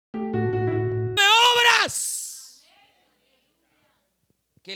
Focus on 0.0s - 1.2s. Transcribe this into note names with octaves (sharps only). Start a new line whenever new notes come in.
A3 G4
A2 F#4
A2 F#4
E4
A2 F#4
A2